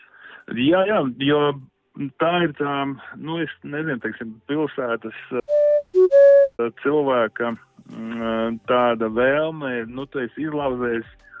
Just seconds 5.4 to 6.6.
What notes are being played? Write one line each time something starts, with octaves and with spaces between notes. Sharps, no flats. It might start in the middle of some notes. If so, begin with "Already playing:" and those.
D5
F#4
C#5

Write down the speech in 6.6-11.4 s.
cilvēka tāda vēlme, nu, tu esi izlauzējis